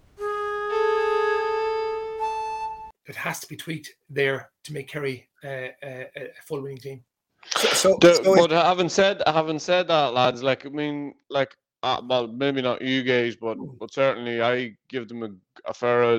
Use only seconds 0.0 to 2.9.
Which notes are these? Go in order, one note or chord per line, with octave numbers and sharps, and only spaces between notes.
G#4
A4
A5